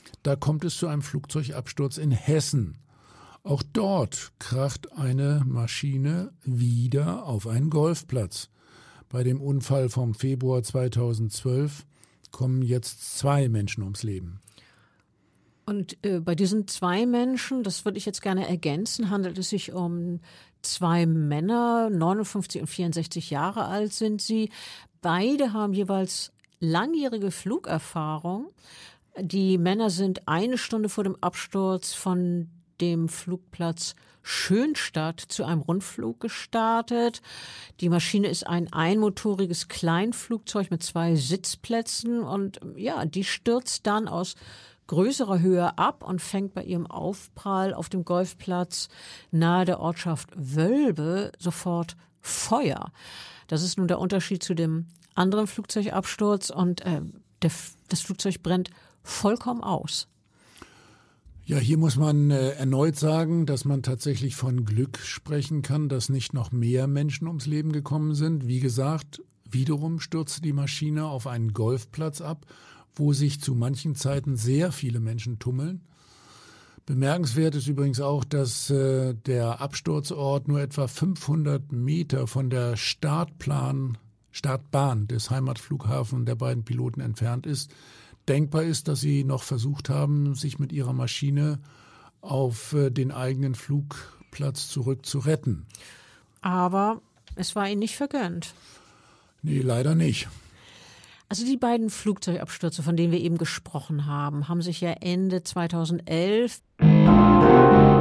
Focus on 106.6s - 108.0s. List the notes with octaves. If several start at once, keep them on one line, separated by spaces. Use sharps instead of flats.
D#3 G#3
A#1 G#3 C4 D4 F4
C3 D#3 A3 B3 F#4 G4
C4
F1 C#3 G#3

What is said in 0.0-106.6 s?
Da kommt es zu einem Flugzeugabsturz in Hessen. Auch dort kracht eine Maschine wieder auf einen Golfplatz. Bei dem Unfall vom Februar 2012 kommen jetzt zwei Menschen ums Leben. Und äh, bei diesen zwei Menschen, das würde ich jetzt gerne ergänzen, handelt es sich um zwei Männer, 59 und 64 Jahre alt sind sie. Beide haben jeweils langjährige Flugerfahrung. Die Männer sind eine Stunde vor dem Absturz von dem Flugplatz Schönstadt zu einem Rundflug gestartet. Die Maschine ist ein einmotoriges Kleinflugzeug mit zwei Sitzplätzen und ja, die stürzt dann aus größerer Höhe ab und fängt bei ihrem Aufprall auf dem Golfplatz nahe der Ortschaft Wölbe sofort Feuer. Das ist nun der Unterschied zu dem anderen Flugzeugabsturz und äh, der, das Flugzeug brennt vollkommen aus. Ja, hier muss man äh, erneut sagen, dass man tatsächlich von Glück sprechen kann, dass nicht noch mehr Menschen ums Leben gekommen sind. Wie gesagt, wiederum stürzte die Maschine auf einen Golfplatz ab, wo sich zu manchen Zeiten sehr viele Menschen tummeln. Bemerkenswert ist übrigens auch, dass äh, der Absturzort nur etwa 500 Meter von der Startplan Startbahn des Heimatflughafen der beiden Piloten entfernt ist. Denkbar ist, dass sie noch versucht haben, sich mit ihrer Maschine auf äh, den eigenen Flugplatz zurück zu retten. Aber Es war ihnen nicht vergönnt. Nee, leider nicht. Also die beiden Flugzeugabstürze, von denen wir eben gesprochen haben, haben sich ja Ende 2011